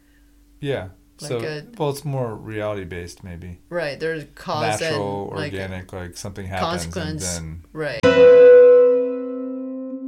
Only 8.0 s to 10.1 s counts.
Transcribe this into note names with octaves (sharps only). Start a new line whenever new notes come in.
C4 B4 E5